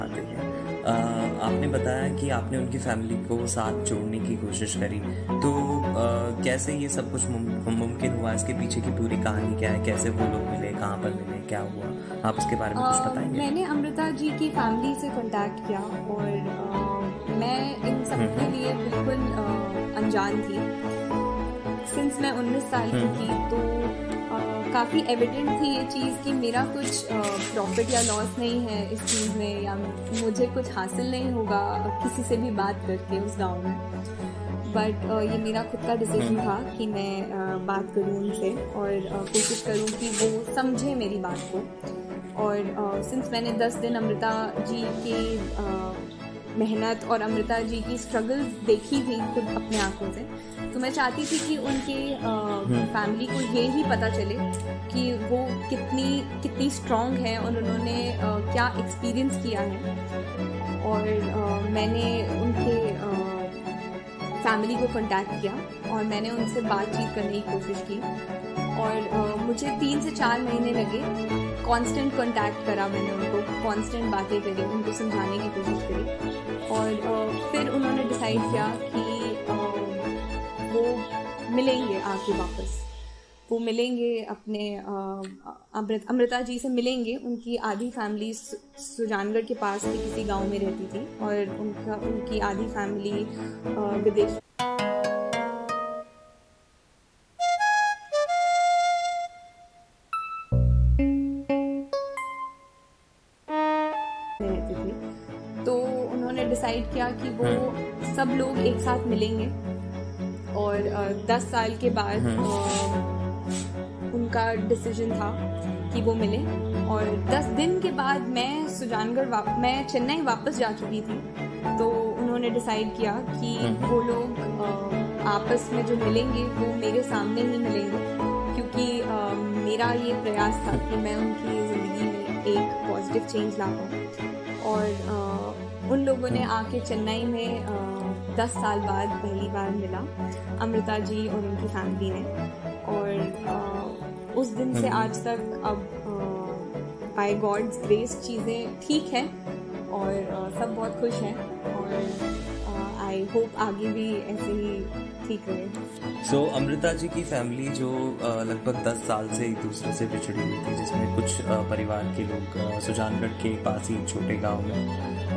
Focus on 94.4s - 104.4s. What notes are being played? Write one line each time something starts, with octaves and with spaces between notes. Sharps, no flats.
B3
G#3
C#5
A#3
D#5
F5
G#5
D5
F5
E6
B1
C#4
C#4
C#5
C6
D#4
A5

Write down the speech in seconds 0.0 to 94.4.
बात है। आपने बताया कि आपने उनकी फैमिली को साथ जोड़ने की कोशिश करी। तो आ, कैसे ये सब कुछ मुमकिन हुआ? इसके पीछे की पूरी कहानी क्या है? कैसे वो लोग मिले? कहाँ पर मिले? क्या हुआ? आप उसके बारे में कुछ बताएँगे? मैंने अमृता जी की फैमिली से कांटेक्ट किया और आ, मैं इन सब हम्म, के हम्म। लिए बिल्कुल अनजान थी। सिंस मैं उन्नीस साल की हम्म। थी तो काफ़ी एविडेंट थी ये चीज़ कि मेरा कुछ प्रॉफिट या लॉस नहीं है इस चीज़ में या मुझे कुछ हासिल नहीं होगा किसी से भी बात करके उस गाँव में बट ये मेरा खुद का डिसीज़न हम्म। था कि मैं बात करूँ उनसे और कोशिश करूँ कि वो समझे मेरी बात को और सिंस मैंने दस दिन अमृता जी के मेहनत और अमृता जी की स्ट्रगल देखी थी खुद अपने आँखों से तो मैं चाहती थी कि उनके फैमिली हम्म। को ये ही पता चले कि वो कितनी कितनी स्ट्रांग है और उन्होंने क्या एक्सपीरियंस किया है। और मैंने उनके फैमिली को कांटेक्ट किया और मैंने उनसे बातचीत करने की कोशिश की। और मुझे तीन से चार महीने लगे कांस्टेंट कांटेक्ट करा मैंने उनको कांस्टेंट बातें करी उनको समझाने की कोशिश करी। और फिर उन्होंने डिसाइड किया कि वो मिलेंगे आके वापस। वो मिलेंगे अपने अमृत अमृता जी से मिलेंगे। उनकी आधी फैमिली सुजानगढ़ के पास की किसी गाँव में रहती थी और उनका उनकी आधी फैमिली विदेश